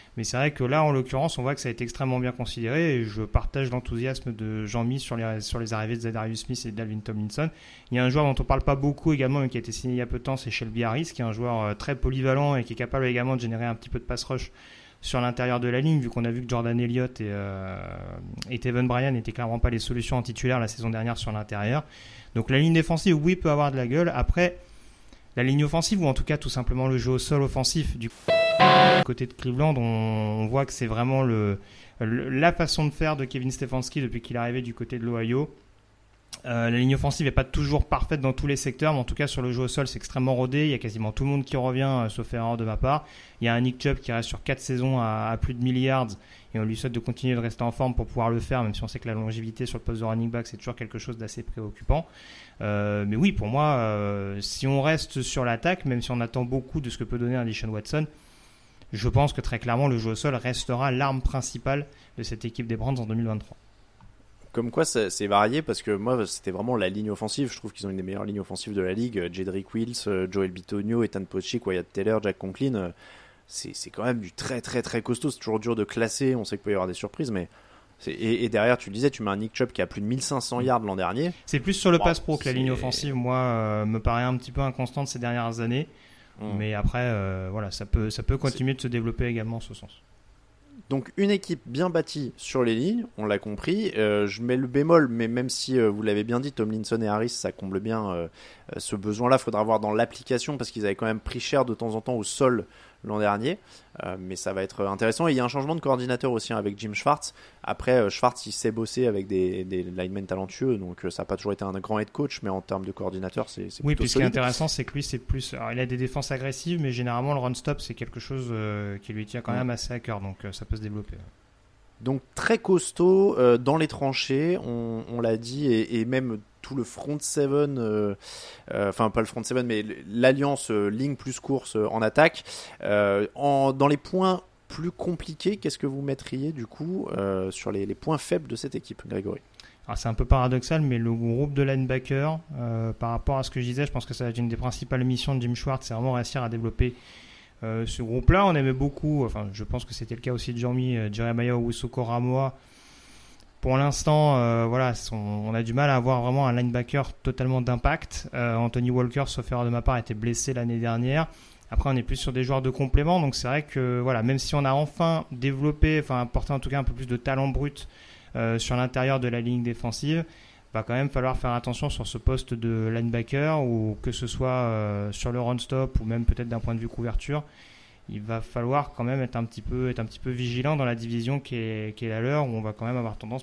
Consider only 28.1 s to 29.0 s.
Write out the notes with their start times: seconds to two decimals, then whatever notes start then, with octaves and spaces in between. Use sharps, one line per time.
28.30 E5
28.60 D3 F#3 E4 C5 F#5 C6